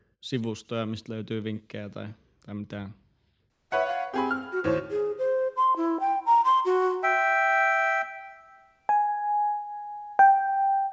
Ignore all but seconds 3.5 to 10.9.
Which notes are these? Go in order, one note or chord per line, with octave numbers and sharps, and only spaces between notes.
B4 C#5 E5 F#5
F5
C4 G4 G#4 B5
F6
F#4
D#2 A2 C5 C#5
G#4
C5
C6
E4
G5
A#5
C6
F#4
E5 G5
G#5
G5